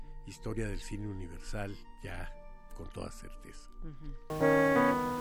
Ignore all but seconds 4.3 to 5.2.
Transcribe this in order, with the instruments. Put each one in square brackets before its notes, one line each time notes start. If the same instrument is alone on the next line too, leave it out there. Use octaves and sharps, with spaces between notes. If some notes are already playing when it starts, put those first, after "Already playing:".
Already playing: [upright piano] D#3
[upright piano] D#3 [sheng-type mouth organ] C#4
[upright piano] B3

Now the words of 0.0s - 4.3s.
historia del cine universal ya con toda certeza.